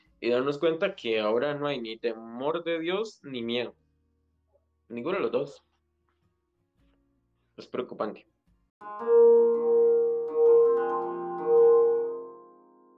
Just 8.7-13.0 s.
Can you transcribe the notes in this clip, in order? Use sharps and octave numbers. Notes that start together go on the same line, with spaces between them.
G#3
A#3
F3
D#3
D#3
F3
C4
G#3
F3
C3
D#3
G#3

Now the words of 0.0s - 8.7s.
y darnos cuenta que ahora no hay ni temor de Dios ni miedo. Ninguno de los dos. Es preocupante.